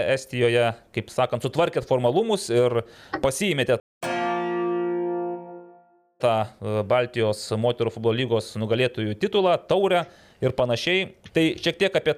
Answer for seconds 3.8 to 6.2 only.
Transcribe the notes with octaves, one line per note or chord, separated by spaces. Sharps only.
F3 A#3 F4